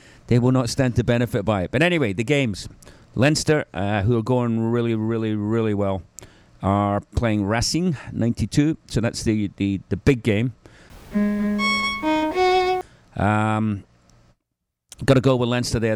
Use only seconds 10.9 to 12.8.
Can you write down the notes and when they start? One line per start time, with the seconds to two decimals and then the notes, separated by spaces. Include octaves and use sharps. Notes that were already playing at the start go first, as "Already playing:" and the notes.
11.13 G#3
11.59 C#6
12.02 D#4
12.32 F#4